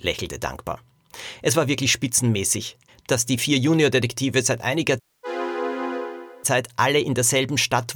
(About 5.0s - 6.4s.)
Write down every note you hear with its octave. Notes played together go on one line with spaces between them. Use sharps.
C4 F4 G#4 B4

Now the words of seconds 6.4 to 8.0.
Zeit alle in derselben Stadt